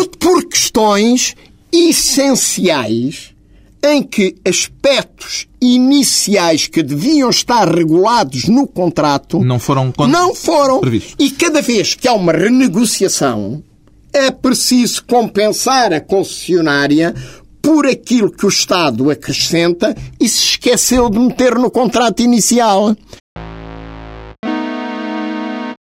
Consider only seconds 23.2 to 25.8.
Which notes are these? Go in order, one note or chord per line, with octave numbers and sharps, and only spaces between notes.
A1
A3 B3 D#4